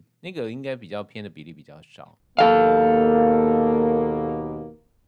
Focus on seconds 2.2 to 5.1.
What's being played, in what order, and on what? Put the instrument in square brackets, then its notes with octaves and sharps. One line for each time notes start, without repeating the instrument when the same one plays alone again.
[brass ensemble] D#2 B2 A#3 [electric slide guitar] A4 F5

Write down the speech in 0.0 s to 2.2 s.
嗯、那个应该比较偏的比例比较少。